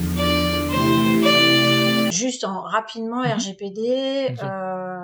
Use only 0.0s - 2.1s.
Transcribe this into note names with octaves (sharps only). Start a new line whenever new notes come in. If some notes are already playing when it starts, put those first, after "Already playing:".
Already playing: E2 D3 F3
D5
C3 E3 A3 E4 G4 C5
D5
A3 C4 E4 G4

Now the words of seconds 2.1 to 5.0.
juste en rapidement Mhm. RGPD, euh,